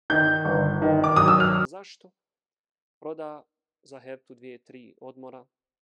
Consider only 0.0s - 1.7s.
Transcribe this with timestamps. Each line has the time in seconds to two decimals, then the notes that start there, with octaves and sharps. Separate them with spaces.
0.10 D#3 G6
0.45 G1
0.82 D#3
1.04 D6
1.16 F#3 D#6
1.28 E6
1.40 F6